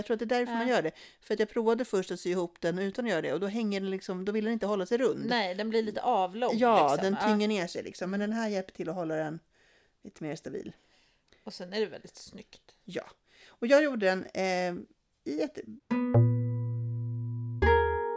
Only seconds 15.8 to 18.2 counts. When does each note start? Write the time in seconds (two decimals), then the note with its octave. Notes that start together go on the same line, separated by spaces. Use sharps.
15.91 B3
16.14 A#2
17.62 D#2 G#4 A#4